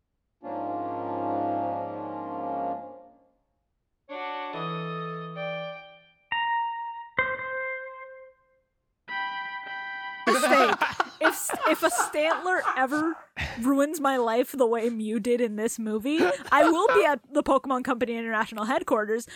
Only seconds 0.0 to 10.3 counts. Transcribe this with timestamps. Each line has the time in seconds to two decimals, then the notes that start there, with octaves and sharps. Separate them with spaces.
0.43 G#2 F3 A#3 C#4 D4 F4
4.09 D4 F#4 C#5
4.53 E3 A4 D#5 D#6
5.36 D5 G5
6.32 A#5
7.19 C5
7.39 C5
9.08 G5 B5
9.64 G5 B5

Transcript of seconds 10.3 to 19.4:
mistake. If if a Stantler ever ruins my life the way Mew did in this movie, I will be at the Pokemon Company International headquarters,